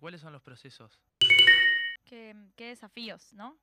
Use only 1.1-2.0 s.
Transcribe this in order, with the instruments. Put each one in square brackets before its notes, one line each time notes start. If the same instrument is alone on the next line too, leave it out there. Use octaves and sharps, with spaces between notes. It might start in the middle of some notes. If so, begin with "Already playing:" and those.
[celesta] F#7
C#7
F#7
A#6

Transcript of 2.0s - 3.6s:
¿Qué, desafíos ¿no?